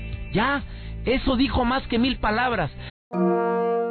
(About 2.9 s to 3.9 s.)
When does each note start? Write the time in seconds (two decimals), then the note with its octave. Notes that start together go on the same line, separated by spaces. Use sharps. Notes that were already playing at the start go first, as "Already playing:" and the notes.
3.13 F#3 A#3 F4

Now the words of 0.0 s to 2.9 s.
ya, eso dijo más que mil palabras.